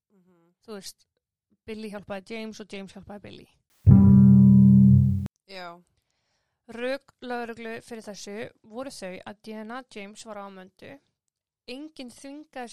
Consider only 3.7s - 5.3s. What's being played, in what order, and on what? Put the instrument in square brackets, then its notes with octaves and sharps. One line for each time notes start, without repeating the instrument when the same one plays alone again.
[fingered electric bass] F#2 C3 G3